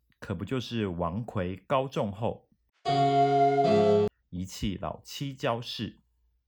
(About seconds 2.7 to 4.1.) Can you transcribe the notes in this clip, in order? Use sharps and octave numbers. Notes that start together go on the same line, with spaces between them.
C#3 F#4 F5
G#2 F3 E5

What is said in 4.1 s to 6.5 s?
遗弃老妻焦氏，